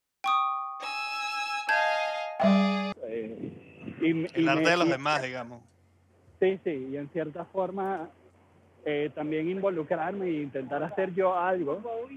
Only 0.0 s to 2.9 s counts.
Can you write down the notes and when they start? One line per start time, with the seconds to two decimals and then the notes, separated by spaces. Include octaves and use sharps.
0.24 G5 C#6 D#6
0.81 G#5 E6
1.69 D#5 F5 G#5 A5 G6 G#6
2.40 G3 G#4 D5 E5 G5